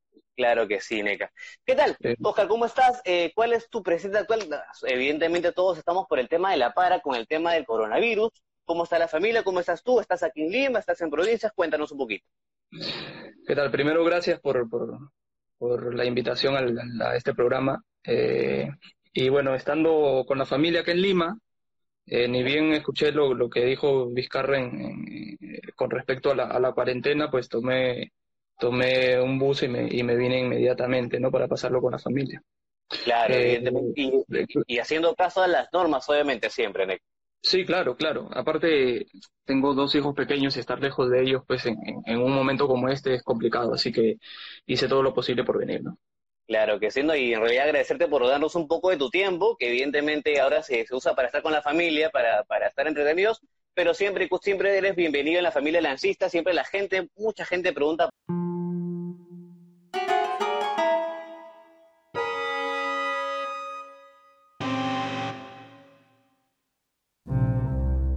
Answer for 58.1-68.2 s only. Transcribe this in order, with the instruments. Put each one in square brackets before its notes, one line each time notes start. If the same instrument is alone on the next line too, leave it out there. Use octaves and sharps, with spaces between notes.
[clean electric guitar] F3
[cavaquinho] F#4 G4
F4 F#4 G#4 F#5
C5
G#4 A#4 D5 D#6
G#5 C#6
E4 A#5 D#6
[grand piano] A#4 [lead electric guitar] C#5 G#5 [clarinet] B5 [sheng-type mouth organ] D#6
[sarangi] C4 [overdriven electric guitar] C#4 G4
[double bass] A#1 C3
C2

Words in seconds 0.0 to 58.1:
Claro que sí, Neca. ¿Qué tal? Oscar, ¿cómo estás? Eh, ¿Cuál es tu presente actual? Evidentemente todos estamos por el tema de la para, con el tema del coronavirus. ¿Cómo está la familia? ¿Cómo estás tú? ¿Estás aquí en Lima? ¿Estás en provincias? Cuéntanos un poquito. ¿Qué tal? Primero, gracias por, por, la invitación a, este programa. Eh, y bueno, estando con la familia aquí en Lima, eh, ni bien escuché lo, lo que dijo Vizcarra con respecto a la, a la cuarentena, pues tomé tomé un bus y me, y me vine inmediatamente, ¿no? Para pasarlo con la familia. Claro, eh, Y, haciendo caso a las normas, obviamente, siempre, ¿no? Sí, claro, claro. Aparte, tengo dos hijos pequeños y estar lejos de ellos, pues en, en, un momento como este es complicado, así que hice todo lo posible por venir, ¿no? Claro que sí, ¿no? y en realidad agradecerte por darnos un poco de tu tiempo, que evidentemente ahora se, se usa para estar con la familia, para, para estar entretenidos, pero siempre, siempre eres bienvenido en la familia lancista, siempre la gente, mucha gente pregunta